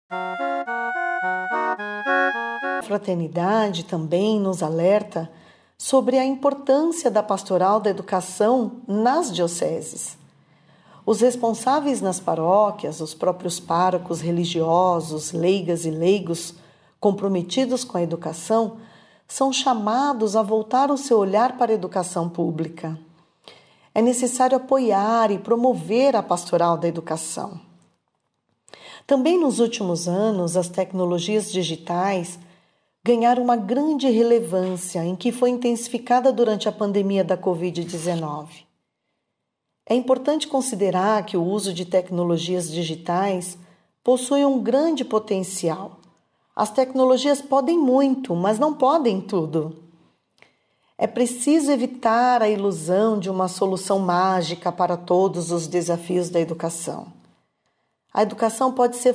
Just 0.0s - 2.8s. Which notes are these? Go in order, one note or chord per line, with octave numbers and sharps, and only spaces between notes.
F#3 F5
C#4 F4
A#3 F#5
F4
F#3
A#3 D#4 F#4
G#3 G#5
C#4 F#4
A#3
C#4 F#4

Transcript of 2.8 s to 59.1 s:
fraternidade também nos alerta sobre a importância da pastoral da educação nas dioceses. Os responsáveis nas paróquias, os próprios párocos religiosos, leigas e leigos comprometidos com a educação, são chamados a voltar o seu olhar para a educação pública. É necessário apoiar e promover a pastoral da educação. Também nos últimos anos, as tecnologias digitais ganharam uma grande relevância, em que foi intensificada durante a pandemia da Covid-19. É importante considerar que o uso de tecnologias digitais possui um grande potencial. As tecnologias podem muito, mas não podem tudo. É preciso evitar a ilusão de uma solução mágica para todos os desafios da educação. A educação pode ser